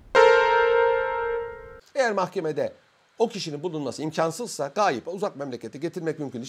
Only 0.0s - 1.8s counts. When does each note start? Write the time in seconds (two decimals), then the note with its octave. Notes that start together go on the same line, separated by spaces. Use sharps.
0.15 A4 A#4 C5